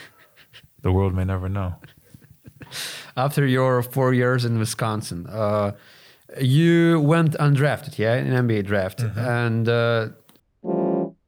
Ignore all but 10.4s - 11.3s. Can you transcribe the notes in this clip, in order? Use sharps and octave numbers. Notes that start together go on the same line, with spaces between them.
E3 F3 G3 A3 C#4